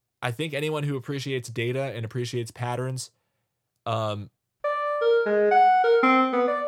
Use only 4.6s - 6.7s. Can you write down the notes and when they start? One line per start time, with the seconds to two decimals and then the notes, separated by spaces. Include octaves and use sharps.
4.64 D5
5.01 A#4
5.26 G#3
5.51 F#5
5.84 A#4
6.03 C4
6.33 B3
6.48 D5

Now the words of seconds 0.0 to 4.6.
i think anyone who appreciates data and appreciates patterns um